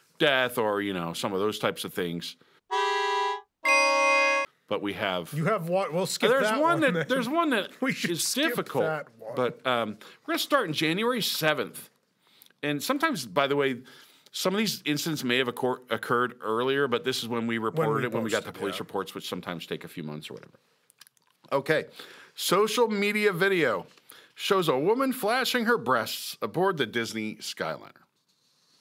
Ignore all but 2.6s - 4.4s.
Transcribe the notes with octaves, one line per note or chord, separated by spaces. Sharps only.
G4 G#4 B5
C#4 D#4 C#5 C7 D#7